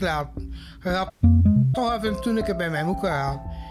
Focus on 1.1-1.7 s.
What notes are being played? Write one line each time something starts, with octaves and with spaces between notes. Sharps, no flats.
F2 A#3
G#3
C3